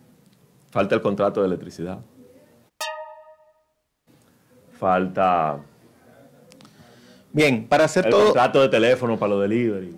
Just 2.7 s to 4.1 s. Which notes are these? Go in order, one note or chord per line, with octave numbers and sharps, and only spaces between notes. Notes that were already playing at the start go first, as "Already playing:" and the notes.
D#5 A5 A#5